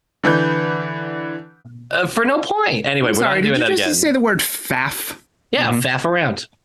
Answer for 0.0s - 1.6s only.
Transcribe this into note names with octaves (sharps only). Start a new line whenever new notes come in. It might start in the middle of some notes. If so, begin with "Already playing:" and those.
D3 E3 B4 G6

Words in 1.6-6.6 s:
uh, for no point?" Anyway, we're Sorry, not did you that just again. say the word faff? yeah, faff around.